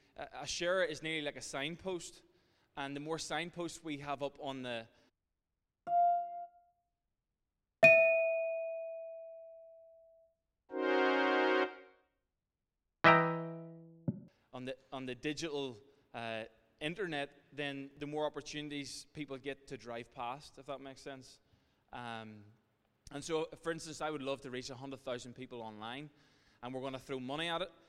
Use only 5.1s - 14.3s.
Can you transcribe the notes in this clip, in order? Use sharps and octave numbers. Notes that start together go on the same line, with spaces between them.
F5
E5 D#7
C#4 D#4 F#4 A#4 C5
E3 D#5 E5 G5 A#5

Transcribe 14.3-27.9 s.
on the on the digital uh, internet, then the more opportunities people get to drive past. If that makes sense. Um, and so, for instance, I would love to reach 100,000 people online, and we're going to throw money at it,